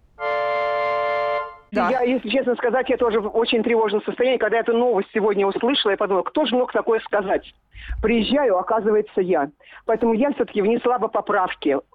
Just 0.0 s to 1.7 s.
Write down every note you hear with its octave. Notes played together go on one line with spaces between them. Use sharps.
A4 D5 F5 C6